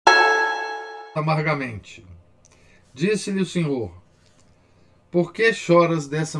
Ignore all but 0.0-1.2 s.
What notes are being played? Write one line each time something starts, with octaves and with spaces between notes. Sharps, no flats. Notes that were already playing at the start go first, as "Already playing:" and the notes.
A4 G#5